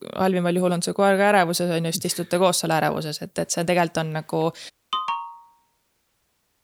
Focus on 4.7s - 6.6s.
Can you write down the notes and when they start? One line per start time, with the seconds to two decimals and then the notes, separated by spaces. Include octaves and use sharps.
4.93 C6 D#6
5.08 A#5 C#6